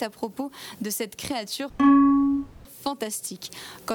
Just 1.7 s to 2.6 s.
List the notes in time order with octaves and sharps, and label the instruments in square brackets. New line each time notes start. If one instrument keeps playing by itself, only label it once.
[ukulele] C#4